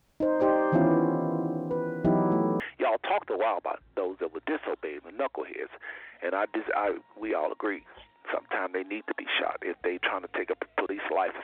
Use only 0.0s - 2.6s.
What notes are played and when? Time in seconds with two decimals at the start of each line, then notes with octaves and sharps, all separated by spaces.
0.20 D#4 C5
0.40 D#4 G4 C5 D5
0.72 D#3 E3 B3 C#4 E4 F4
1.71 B4
2.05 E3 F#3 B3 D#4 E4 G4
2.32 A3